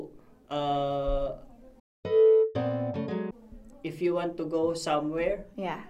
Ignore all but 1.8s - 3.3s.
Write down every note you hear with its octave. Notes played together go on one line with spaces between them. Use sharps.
A4 B4 D#5
A#2 B3 C4 D5 F#5
C#3 A3
F#3 G#3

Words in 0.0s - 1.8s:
uh,